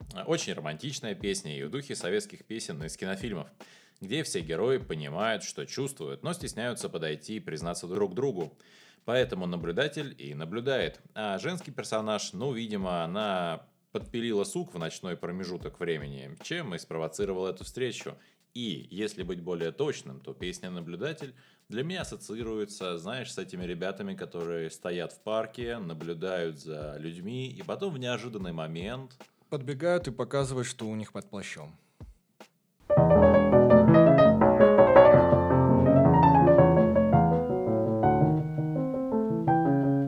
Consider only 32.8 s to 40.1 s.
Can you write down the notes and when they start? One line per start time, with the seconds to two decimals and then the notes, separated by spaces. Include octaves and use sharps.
32.90 D5
32.97 E2 D#5
33.10 D5
33.15 E1
33.22 C#5
33.34 E1 C#5
33.52 B2 D5
33.70 F1 D5
33.88 E3
33.94 D#5
34.06 C#3 E5
34.18 D#5
34.25 F1
34.41 B1
34.60 G#3 C#5
34.78 B1 C#5
34.87 C5
34.96 B1 C#5
35.05 D5
35.14 F2
35.32 F2
35.50 C3
35.68 F#1
35.86 C#3 D#5
35.96 E5
36.05 E2
36.14 A#5
36.22 C#3 A5
36.35 G#5
36.41 F3
36.47 D5
36.58 E2 C#5
36.76 F1 C#5
36.95 F1 C#5
37.13 E2 F5
37.31 B3
37.49 F#3
37.67 A2
37.86 A2
38.03 D2 F#5
38.21 D#3
38.40 D#3
38.58 D#3
38.76 C4
38.94 C4
39.12 A3
39.30 E3
39.47 E3 G5
39.65 C#3
39.83 C#3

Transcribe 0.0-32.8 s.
Очень романтичная песня и в духе советских песен из кинофильмов, где все герои понимают, что чувствуют, но стесняются подойти и признаться друг другу. Поэтому наблюдатель и наблюдает. А женский персонаж, ну, видимо, она подпилила сук в ночной промежуток времени, чем и спровоцировал эту встречу. И, если быть более точным, то песня «Наблюдатель» для меня ассоциируется, знаешь, с этими ребятами, которые стоят в парке, наблюдают за людьми, и потом в неожиданный момент Подбегают и показывают, что у них под плащом.